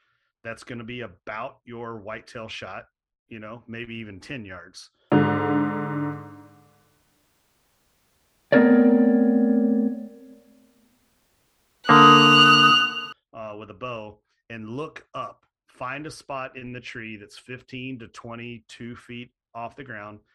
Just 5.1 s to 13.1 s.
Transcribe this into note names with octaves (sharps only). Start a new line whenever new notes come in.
G#2 D3
A3 B3 C4 A#4 C#5 D5
D3 A#3 D#6 F#6 F7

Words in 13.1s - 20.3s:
uh, with a bow, and look up. Find a spot in the tree that's 15 to 22 feet off the ground